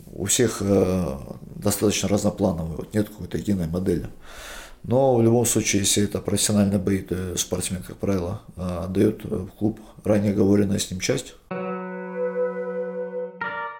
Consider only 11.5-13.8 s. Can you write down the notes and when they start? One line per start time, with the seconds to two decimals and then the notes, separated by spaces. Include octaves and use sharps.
11.51 F#3 B4
13.41 A#4 D5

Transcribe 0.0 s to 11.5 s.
у всех э, достаточно разноплановые, вот нет какой-то единой модели. Но в любом случае, если это профессиональный бои, то спортсмен, как правило, э, дает в клуб ранее оговоренная с ним часть